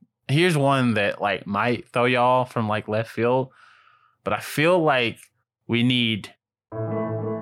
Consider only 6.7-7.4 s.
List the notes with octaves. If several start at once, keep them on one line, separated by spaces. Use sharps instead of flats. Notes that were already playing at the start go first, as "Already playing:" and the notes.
A2
E3 A3
A2
E3 A3